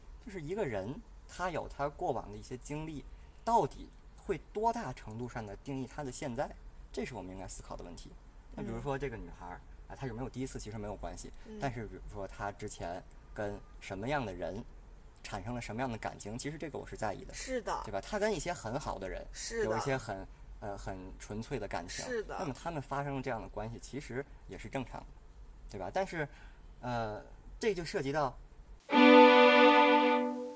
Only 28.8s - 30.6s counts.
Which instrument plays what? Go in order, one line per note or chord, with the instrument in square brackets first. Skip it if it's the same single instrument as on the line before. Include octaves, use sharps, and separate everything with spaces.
[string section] B3 D4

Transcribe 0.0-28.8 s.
就是一个人他有他过往的一些经历，到底会多大程度上的定义他的现在，这是我们应该思考的问题。那比如说这个女孩儿啊，她有没有第一次其实没有关系，但是比如说她之前跟什么样的人产生了什么样的感情，其实这个我是在意的。是的对，吧？她跟一些很好的人，是的有一些很呃很纯粹的感情，是的那么他们发生了这样的关系，其实也是正常的，对吧？但是，呃，这就涉及到